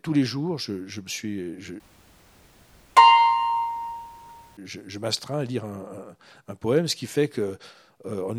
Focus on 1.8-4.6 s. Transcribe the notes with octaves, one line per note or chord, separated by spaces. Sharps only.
A#5 C6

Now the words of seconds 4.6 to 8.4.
je, m'astreins à lire un, poème, ce qui fait que euh, en